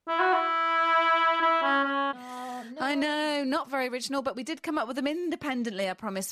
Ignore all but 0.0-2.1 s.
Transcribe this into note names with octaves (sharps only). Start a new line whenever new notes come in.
E4
F#4
E4
E4
C#4
C#4